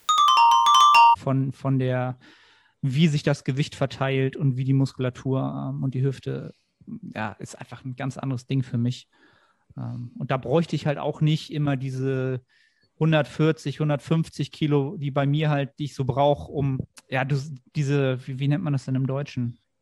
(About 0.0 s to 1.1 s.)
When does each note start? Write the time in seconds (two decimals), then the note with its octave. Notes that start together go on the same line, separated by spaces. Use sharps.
0.09 D#6
0.18 D6
0.28 C6
0.37 A#5
0.51 C6
0.66 D6
0.75 C6
0.81 D6
0.95 A#5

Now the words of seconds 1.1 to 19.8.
von, von der, wie sich das Gewicht verteilt und wie die Muskulatur ähm, und die Hüfte, ja, ist einfach ein ganz anderes Ding für mich. Ähm, und da bräuchte ich halt auch nicht immer diese 140, 150 Kilo, die bei mir halt, die ich so brauche, um, ja, diese, wie, wie, nennt man das denn im Deutschen?